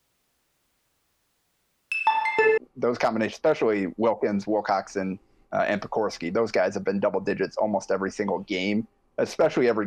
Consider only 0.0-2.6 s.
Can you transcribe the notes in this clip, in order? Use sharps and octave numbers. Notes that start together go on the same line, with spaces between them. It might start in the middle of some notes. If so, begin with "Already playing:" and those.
E7
A5
C7
A4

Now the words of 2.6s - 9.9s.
those combinations, especially Wilkins, Wilcoxon, uh, and Pekorski, those guys have been double digits almost every single game, especially every